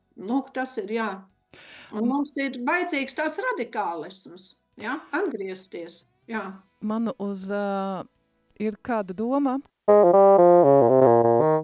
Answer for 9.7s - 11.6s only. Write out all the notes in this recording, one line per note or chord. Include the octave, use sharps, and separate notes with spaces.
G#3
F3
G3
F3
C#3
A#2
C3
C3
A#2
A#2
D#3